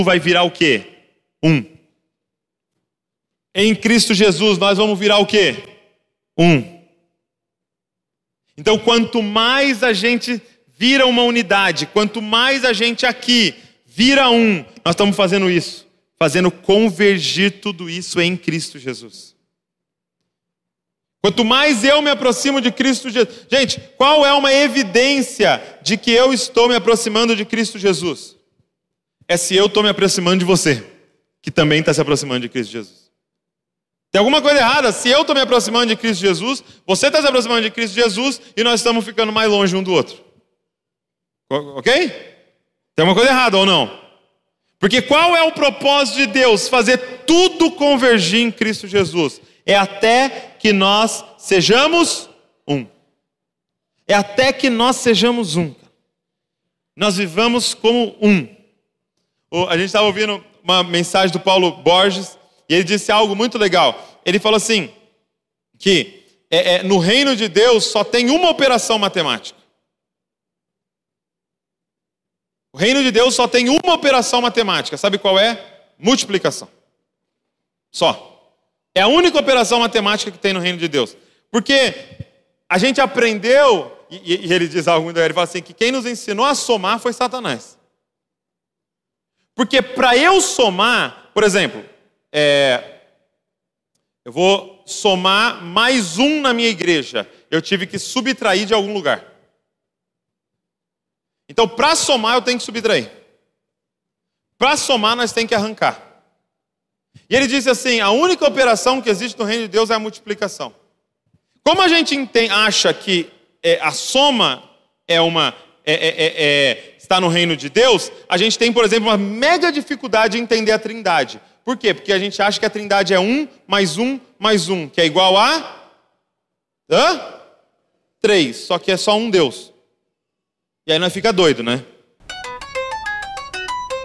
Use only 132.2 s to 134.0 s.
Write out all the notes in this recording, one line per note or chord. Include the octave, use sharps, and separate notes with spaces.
F#5
B3
C#5
C5
A5
G#4
G5
C#5
F#4
B5
C5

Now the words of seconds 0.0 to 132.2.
vai virar o quê? Um. Em Cristo Jesus nós vamos virar o quê? Um. Então, quanto mais a gente vira uma unidade, quanto mais a gente aqui vira um, nós estamos fazendo isso fazendo convergir tudo isso em Cristo Jesus. Quanto mais eu me aproximo de Cristo Jesus. Gente, qual é uma evidência de que eu estou me aproximando de Cristo Jesus? É se eu estou me aproximando de você, que também está se aproximando de Cristo Jesus. Tem alguma coisa errada? Se eu estou me aproximando de Cristo Jesus, você está se aproximando de Cristo Jesus e nós estamos ficando mais longe um do outro. Ok? Tem alguma coisa errada ou não? Porque qual é o propósito de Deus? Fazer tudo convergir em Cristo Jesus. É até que nós sejamos um. É até que nós sejamos um. Nós vivamos como um. A gente estava ouvindo uma mensagem do Paulo Borges e ele disse algo muito legal. Ele falou assim: que é, é, no reino de Deus só tem uma operação matemática. O reino de Deus só tem uma operação matemática. Sabe qual é? Multiplicação. Só. É a única operação matemática que tem no reino de Deus. Porque a gente aprendeu, e, e ele diz algo muito, ele fala assim, que quem nos ensinou a somar foi Satanás. Porque para eu somar, por exemplo, é, eu vou somar mais um na minha igreja, eu tive que subtrair de algum lugar. Então, para somar, eu tenho que subtrair. Para somar, nós temos que arrancar. E ele disse assim: a única operação que existe no reino de Deus é a multiplicação. Como a gente entende, acha que é, a soma é uma é, é, é, é, está no reino de Deus, a gente tem, por exemplo, uma mega dificuldade em entender a Trindade. Por quê? Porque a gente acha que a Trindade é um mais um mais um, que é igual a hã? três, só que é só um Deus. E aí nós fica doido, né?